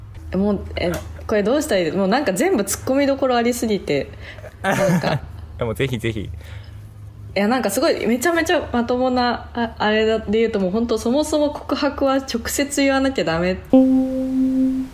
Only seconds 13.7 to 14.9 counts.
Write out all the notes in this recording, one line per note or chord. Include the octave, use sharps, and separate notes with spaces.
C4